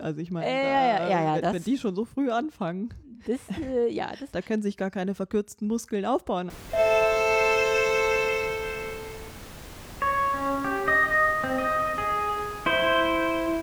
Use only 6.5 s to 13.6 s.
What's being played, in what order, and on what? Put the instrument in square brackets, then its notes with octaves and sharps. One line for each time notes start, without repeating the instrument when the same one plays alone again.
[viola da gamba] A4 C5 [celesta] E5
[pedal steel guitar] C#5
C#4
G4
D#5
D#5
C4
D#5
G#4
E4 C5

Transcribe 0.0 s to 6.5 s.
Also ich meine, Äh, da, ja, ja, ja, wenn, die schon so früh anfangen, das, äh, ja, das da können sich gar keine verkürzten Muskeln aufbauen.